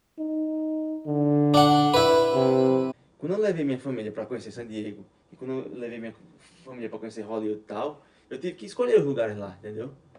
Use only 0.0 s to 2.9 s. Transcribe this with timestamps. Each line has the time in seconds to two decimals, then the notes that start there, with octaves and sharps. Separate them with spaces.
0.19 D#4
1.06 D3
1.54 D4 F#5
1.94 E4 B4
2.34 C3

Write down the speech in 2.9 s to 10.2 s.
Quando eu levei minha família pra conhecer San Diego, e quando eu levei minha família pra conhecer Hollywood e tal, eu tive que escolher os lugares lá, entendeu?